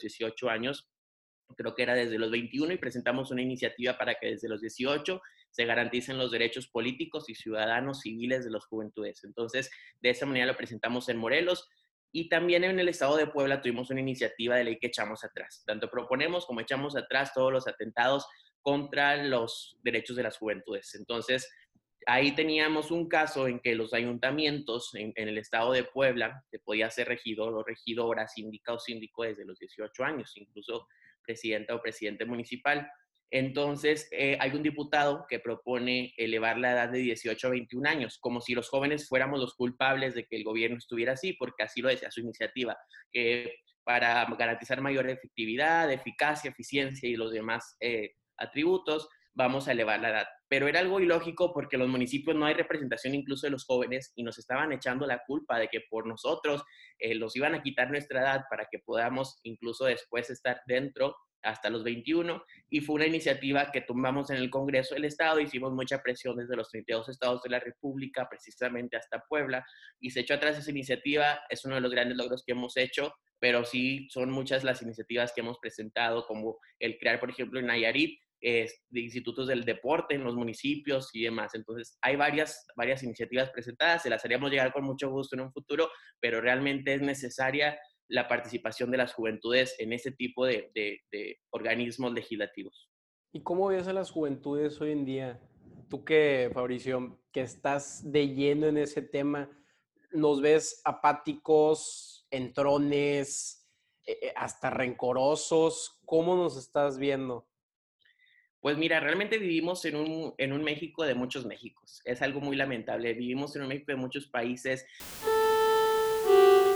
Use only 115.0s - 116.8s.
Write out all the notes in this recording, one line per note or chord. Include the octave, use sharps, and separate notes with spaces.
A4
F#4 G4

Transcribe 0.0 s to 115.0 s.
18 años, creo que era desde los 21 y presentamos una iniciativa para que desde los 18 se garanticen los derechos políticos y ciudadanos civiles de las juventudes. Entonces, de esa manera lo presentamos en Morelos. Y también en el estado de Puebla tuvimos una iniciativa de ley que echamos atrás. Tanto proponemos como echamos atrás todos los atentados contra los derechos de las juventudes. Entonces, ahí teníamos un caso en que los ayuntamientos en, el estado de Puebla se podía ser regidor o regidora, síndica o síndico desde los 18 años, incluso presidenta o presidente municipal. Entonces, eh, hay un diputado que propone elevar la edad de 18 a 21 años, como si los jóvenes fuéramos los culpables de que el gobierno estuviera así, porque así lo decía su iniciativa, que para garantizar mayor efectividad, eficacia, eficiencia y los demás eh, atributos, vamos a elevar la edad. Pero era algo ilógico porque los municipios no hay representación incluso de los jóvenes y nos estaban echando la culpa de que por nosotros eh, los iban a quitar nuestra edad para que podamos incluso después estar dentro hasta los 21 y fue una iniciativa que tomamos en el Congreso del Estado, hicimos mucha presión desde los 32 estados de la República, precisamente hasta Puebla, y se echó atrás esa iniciativa, es uno de los grandes logros que hemos hecho, pero sí son muchas las iniciativas que hemos presentado, como el crear, por ejemplo, en Nayarit, de institutos del deporte en los municipios y demás. Entonces, hay varias, varias iniciativas presentadas, se las haríamos llegar con mucho gusto en un futuro, pero realmente es necesaria la participación de las juventudes en ese tipo de, organismos legislativos. ¿Y cómo ves a las juventudes hoy en día? Tú que, Fabricio, que estás de lleno en ese tema, ¿nos ves apáticos, entrones, eh, eh, hasta rencorosos? ¿Cómo nos estás viendo? Pues mira, realmente vivimos en un, en un México de muchos Méxicos. Es algo muy lamentable. Vivimos en un México de muchos países,